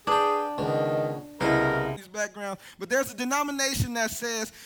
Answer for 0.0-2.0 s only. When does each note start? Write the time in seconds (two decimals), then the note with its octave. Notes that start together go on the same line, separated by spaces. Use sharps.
0.07 D4 G#4 B4 G5
0.58 C#2 B2 D#3
1.40 C2 C#3 B3 E4 A#4 B4 D#5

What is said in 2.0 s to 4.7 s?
these backgrounds, but there's a denomination that says,